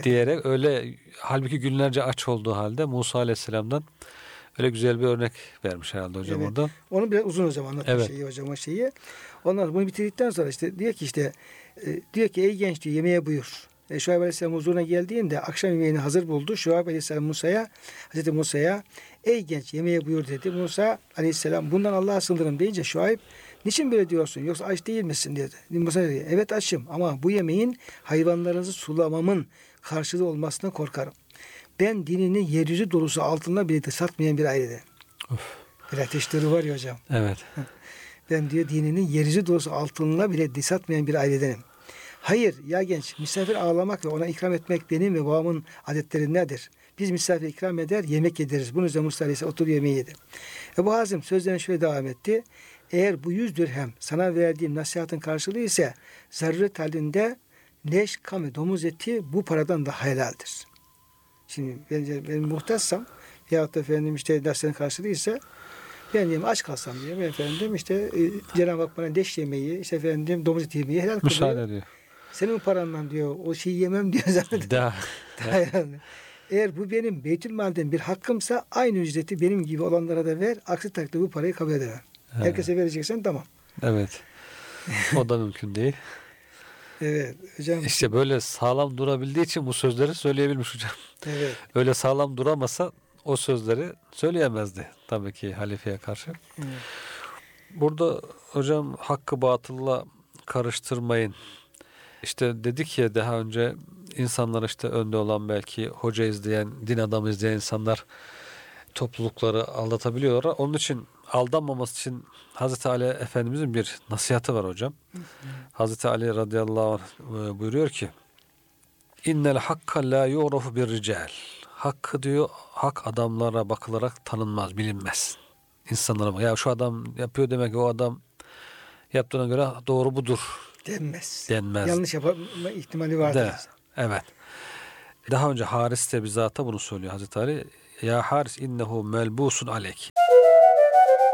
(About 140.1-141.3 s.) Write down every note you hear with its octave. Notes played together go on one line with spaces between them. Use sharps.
F5
B4
E5
F#5
D5
F#5
C5
G5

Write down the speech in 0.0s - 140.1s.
diyerek öyle halbuki günlerce aç olduğu halde Musa Aleyhisselam'dan öyle güzel bir örnek vermiş herhalde hocam Evet. orada. Onu biraz uzun hocam anlatmış Evet. şeyi hocam o şeyi. Ondan bunu bitirdikten sonra işte diyor ki işte e, diyor ki ey genç diyor yemeğe buyur. E, Şuayb Aleyhisselam huzuruna geldiğinde akşam yemeğini hazır buldu. Şuayb Aleyhisselam Musa'ya Hazreti Musa'ya ey genç yemeğe buyur dedi. Musa Aleyhisselam bundan Allah'a sığınırım deyince Şuayb niçin böyle diyorsun yoksa aç değil misin dedi. Musa dedi evet açım ama bu yemeğin hayvanlarınızı sulamamın karşılığı olmasına korkarım. Ben dinini yeryüzü dolusu altında bile de satmayan bir aileden. Bir ateşleri var ya hocam. Evet. Ben diyor dininin yeryüzü dolusu altınına bile dis atmayan bir ailedenim. Hayır ya genç misafir ağlamak ve ona ikram etmek benim ve babamın adetlerindendir. Biz misafir ikram eder yemek yediriz. Bunun üzerine Musa Aleyhisselam otur yemeği yedi. Ebu Hazım sözlerine şöyle devam etti. Eğer bu yüz dirhem sana verdiğim nasihatın karşılığı ise zaruret halinde leş, kan ve domuz eti bu paradan daha helaldir. Şimdi ben, ben muhtaçsam veyahut da efendim işte nasihatın karşılığı ise ben diyeyim aç kalsam diyeyim efendim işte e, Cenab-ı Hak bana leş yemeği işte efendim domuz eti yemeği helal Müsaade kılıyor. ediyor. Senin paranla diyor o şeyi yemem diyor zaten. Daha. Daha yani. Eğer bu benim Beytülmal'den bir hakkımsa aynı ücreti benim gibi olanlara da ver. Aksi takdirde bu parayı kabul edemem. He. Herkese vereceksen tamam. Evet. O da mümkün değil. Evet hocam. İşte böyle sağlam durabildiği için bu sözleri söyleyebilmiş hocam. Evet. Öyle sağlam duramasa o sözleri söyleyemezdi tabii ki halifeye karşı. evet. Burada hocam hakkı batılla karıştırmayın. İşte dedik ya daha önce insanlar işte önde olan belki hoca izleyen, din adamı izleyen insanlar toplulukları aldatabiliyorlar. Onun için aldanmaması için Hazreti Ali Efendimizin bir nasihatı var hocam. Hazreti Ali radıyallahu anh e, buyuruyor ki İnnel hakka la yu'rafu bir rical. Hakkı diyor hak adamlara bakılarak tanınmaz, bilinmez. İnsanlara bak. Ya şu adam yapıyor demek ki o adam yaptığına göre doğru budur Denmez. denmez. Yanlış yapma ihtimali vardır. De, evet. Daha önce Haris de bizata bunu söylüyor Hazreti Ali. Ya Haris innehu melbusun alek.